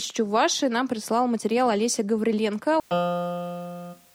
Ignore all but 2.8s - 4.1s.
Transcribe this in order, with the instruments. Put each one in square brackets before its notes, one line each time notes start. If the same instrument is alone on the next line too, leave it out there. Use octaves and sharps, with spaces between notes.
[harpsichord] F3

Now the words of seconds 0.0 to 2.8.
Чуваши нам прислал материал Олеся Гавриленко